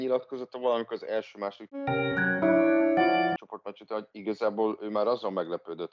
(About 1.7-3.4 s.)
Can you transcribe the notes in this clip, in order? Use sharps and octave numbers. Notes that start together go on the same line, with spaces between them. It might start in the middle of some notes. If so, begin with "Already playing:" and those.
C#4
C3 A#4 G5
F#3 F#6 G#6
D4 E4 C#5
F3 F4 D5 F#5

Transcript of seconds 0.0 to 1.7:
nyilatkozata valamikor az első-második